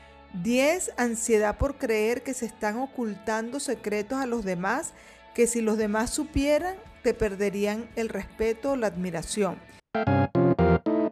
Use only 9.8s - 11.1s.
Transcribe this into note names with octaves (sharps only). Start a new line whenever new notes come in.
A3 E5 F5 G5
G2 C3 C#4 F5 G#5
C3 F3 C#4 F4
E2 F3 G4 A#4 F5
A3 D#4 E4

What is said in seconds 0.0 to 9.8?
10. Ansiedad por creer que se están ocultando secretos a los demás que si los demás supieran te perderían el respeto o la admiración.